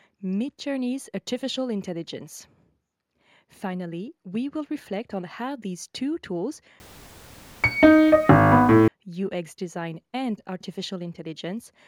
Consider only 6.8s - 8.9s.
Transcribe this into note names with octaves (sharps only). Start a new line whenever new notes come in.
C#7
D#4
D#5
G#1
B3
A2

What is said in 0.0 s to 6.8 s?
Midjourney's artificial intelligence. Finally, we will reflect on how these two tools,